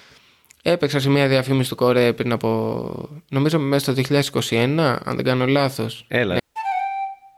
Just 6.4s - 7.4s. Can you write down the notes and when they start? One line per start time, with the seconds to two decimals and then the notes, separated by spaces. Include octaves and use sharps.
6.56 A5
6.64 G5
6.72 F#5
6.79 G5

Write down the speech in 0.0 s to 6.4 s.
Έπαιξα σε μια διαφήμιση του Κορέ πριν από, νομίζω μέσα στο 2021, αν δεν κάνω λάθος. Έλα, ναι.